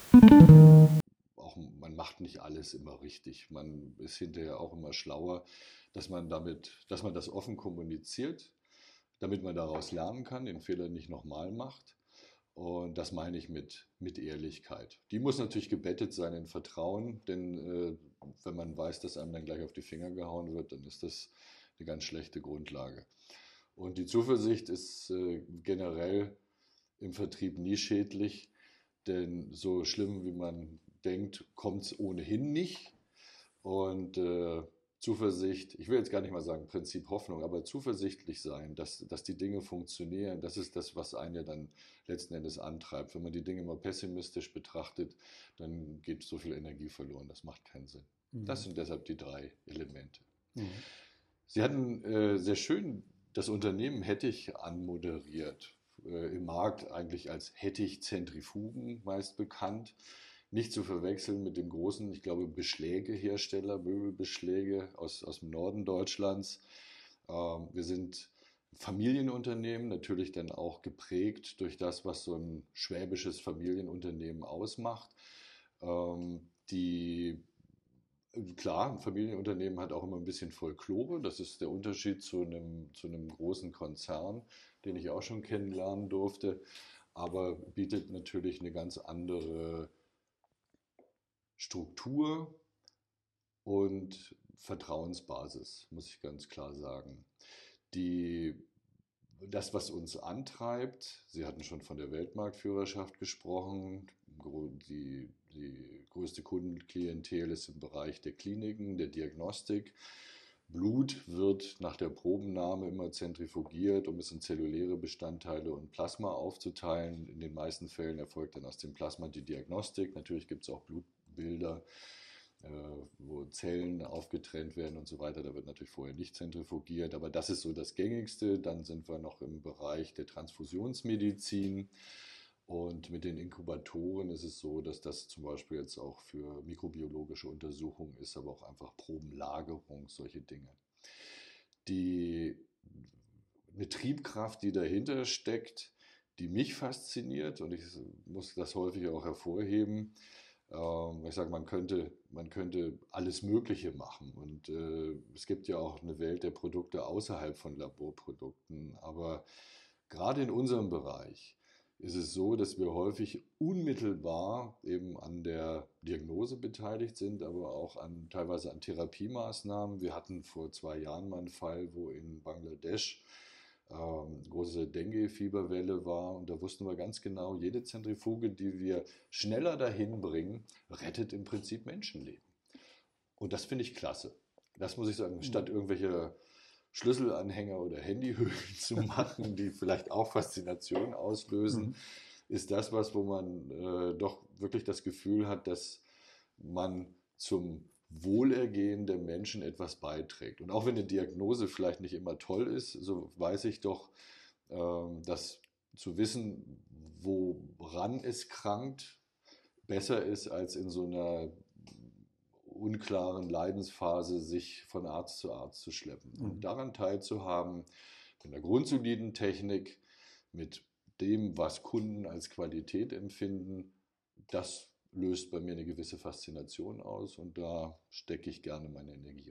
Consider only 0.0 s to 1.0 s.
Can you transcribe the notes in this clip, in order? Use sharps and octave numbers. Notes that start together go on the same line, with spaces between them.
B3
A3
D4
E3
D#3